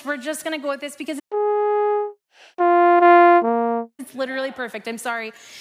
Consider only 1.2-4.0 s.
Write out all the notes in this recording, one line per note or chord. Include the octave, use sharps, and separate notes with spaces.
G#4
F4
F4
A#3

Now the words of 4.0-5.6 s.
it's literally perfect. I'm sorry.